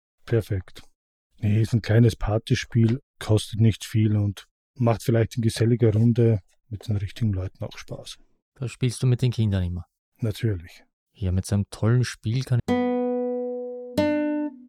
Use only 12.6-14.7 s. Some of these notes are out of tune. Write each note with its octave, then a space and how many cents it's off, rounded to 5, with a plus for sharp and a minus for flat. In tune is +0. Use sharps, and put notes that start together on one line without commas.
B3 +0
D4 +30